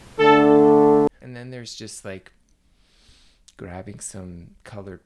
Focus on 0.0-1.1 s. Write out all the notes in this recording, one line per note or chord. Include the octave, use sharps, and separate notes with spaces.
D3 A3 D4 A4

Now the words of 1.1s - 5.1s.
and then there's just like grabbing some colored